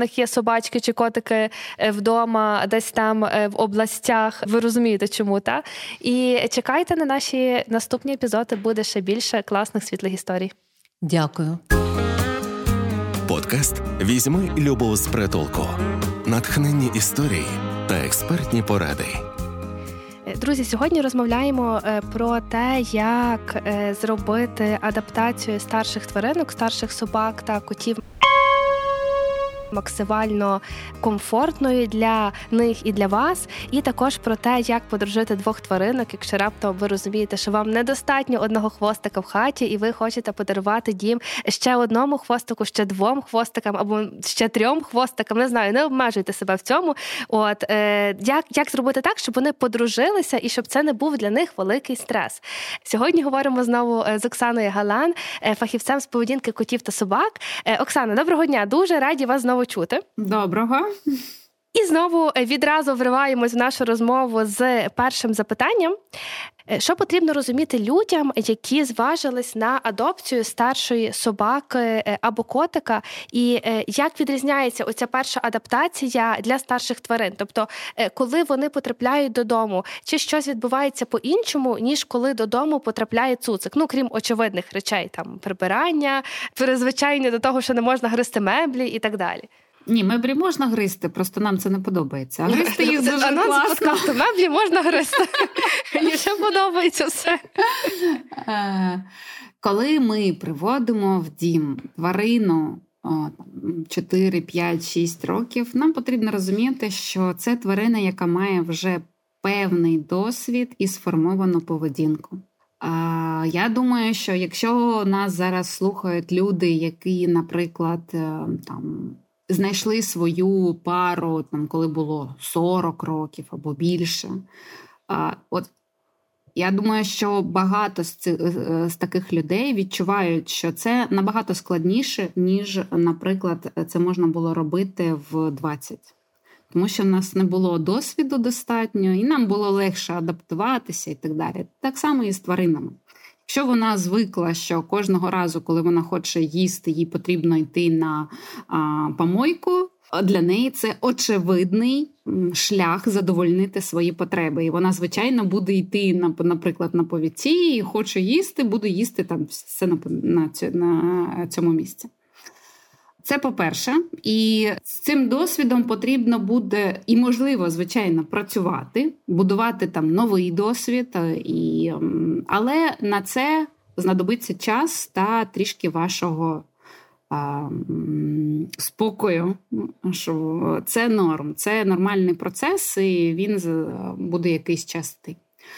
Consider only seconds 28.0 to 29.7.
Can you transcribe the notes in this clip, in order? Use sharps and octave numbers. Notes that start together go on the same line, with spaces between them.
C#5 C6 C#6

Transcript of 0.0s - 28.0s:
них є собачки чи котики вдома вдома, десь там е, в областях. Ви розумієте, чому та і чекайте на наші наступні епізоди. Буде ще більше класних світлих історій. Дякую. Подкаст Візьми любов з притулку, натхненні історії та експертні поради. Друзі, сьогодні розмовляємо е, про те, як е, зробити адаптацію старших тваринок, старших собак та котів